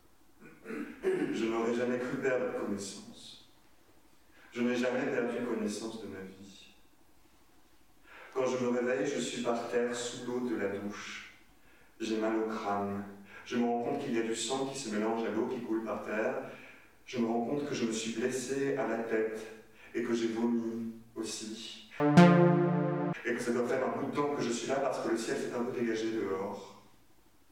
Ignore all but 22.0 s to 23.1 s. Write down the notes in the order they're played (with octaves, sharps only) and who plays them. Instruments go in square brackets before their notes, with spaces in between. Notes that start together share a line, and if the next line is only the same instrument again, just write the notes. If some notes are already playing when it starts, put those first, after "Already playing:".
Already playing: [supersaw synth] D3
F3